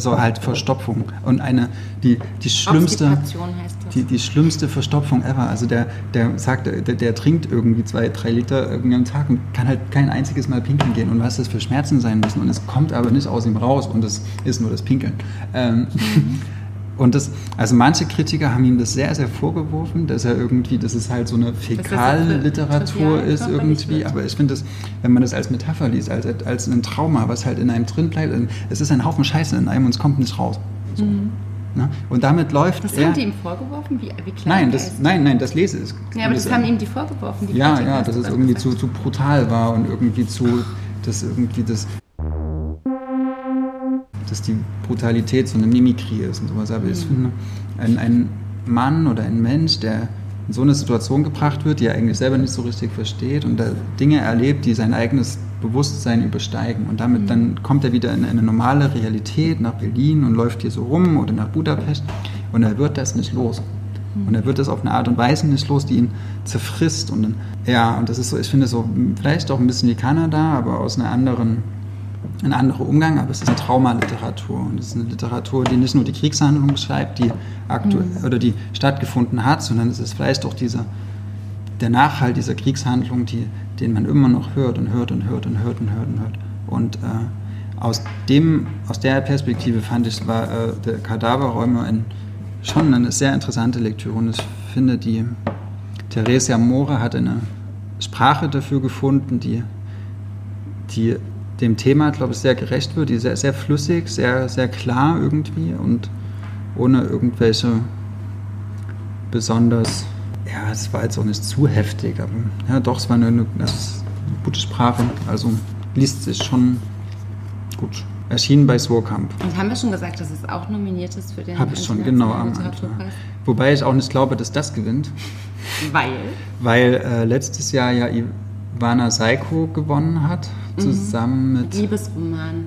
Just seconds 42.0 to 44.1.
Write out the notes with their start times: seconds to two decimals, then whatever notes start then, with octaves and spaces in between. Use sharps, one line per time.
42.19 D#2
42.86 C4